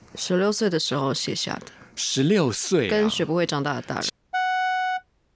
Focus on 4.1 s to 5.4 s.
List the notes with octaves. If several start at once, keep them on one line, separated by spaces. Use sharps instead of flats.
F#5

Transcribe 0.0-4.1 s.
十六岁的时候写下的，十六岁、啊，跟学不会长大的大人其。